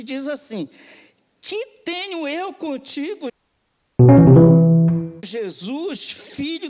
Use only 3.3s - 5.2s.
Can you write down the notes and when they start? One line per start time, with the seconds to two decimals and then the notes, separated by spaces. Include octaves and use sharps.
3.99 B2
4.09 C#4
4.18 E3
4.27 C3
4.36 E3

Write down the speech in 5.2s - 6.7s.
Jesus, filho